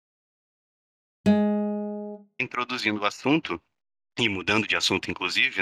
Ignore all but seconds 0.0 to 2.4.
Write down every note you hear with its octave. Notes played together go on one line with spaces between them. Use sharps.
G#3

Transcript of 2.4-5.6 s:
introduzindo o assunto, e mudando de assunto, inclusive,